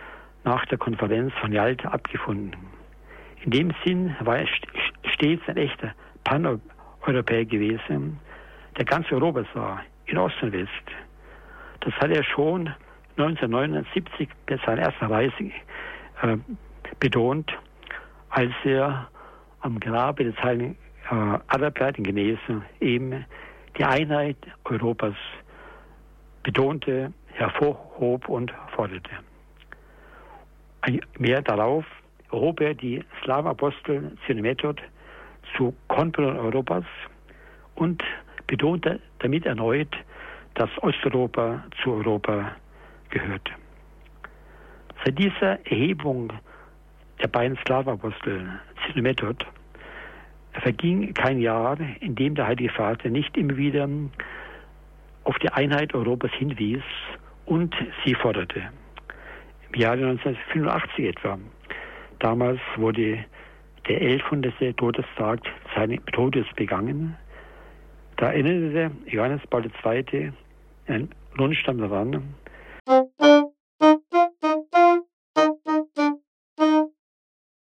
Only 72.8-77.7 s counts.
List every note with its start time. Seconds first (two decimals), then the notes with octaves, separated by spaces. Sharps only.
72.89 C4
73.20 D4
73.82 D#4
74.12 F4
74.44 D#4
74.75 F4
75.37 D#4
75.67 D#4
75.98 D4
76.60 D#4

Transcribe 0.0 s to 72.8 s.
nach der Konferenz von Jalta abgefunden. In dem Sinn war er stets ein echter Pan-Europäer gewesen, der ganz Europa sah, in Ost und West. Das hat er schon 1979 bei seiner ersten Reise äh, betont, als er am Grabe des heiligen äh, Adalbert in Genesen eben die Einheit Europas betonte, hervorhob und forderte. Mehr darauf erhob er die Slavapostel Synemethod zu Konpelon Europas und betonte damit erneut, dass Osteuropa zu Europa gehört. Seit dieser Erhebung der beiden Slavapostel Method verging kein Jahr, in dem der Heilige Vater nicht immer wieder auf die Einheit Europas hinwies und sie forderte. Im Jahre 1985 etwa. Damals wurde der 1100. Todestag seines Todes begangen. Da erinnerte Johannes Paul II. ein Rundstand daran,